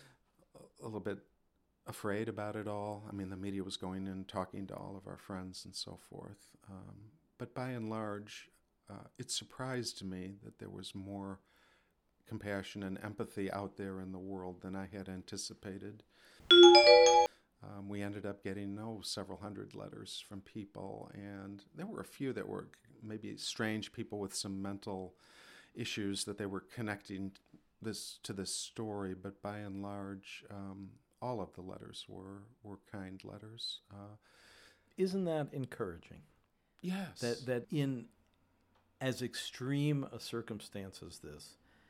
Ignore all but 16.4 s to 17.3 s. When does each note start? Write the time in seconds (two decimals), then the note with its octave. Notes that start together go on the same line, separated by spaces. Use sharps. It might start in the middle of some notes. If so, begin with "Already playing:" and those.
16.51 F4
16.63 G#5
16.75 D5
16.87 B4
17.06 G#5